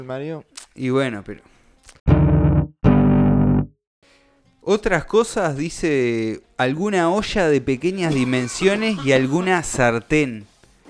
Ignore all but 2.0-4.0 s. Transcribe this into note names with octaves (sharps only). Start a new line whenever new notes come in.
C2 F2 D3 D#3
G#1 D3 G3 B3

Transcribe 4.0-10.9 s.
Otras cosas, dice, alguna olla de pequeñas dimensiones y alguna sartén.